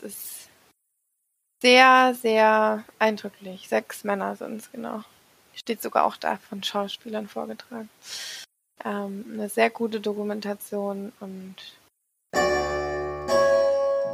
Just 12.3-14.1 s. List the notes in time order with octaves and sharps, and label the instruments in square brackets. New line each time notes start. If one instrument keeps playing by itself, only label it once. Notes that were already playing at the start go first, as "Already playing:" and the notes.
[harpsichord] D2 F#4 D5
C#4 E4 C#5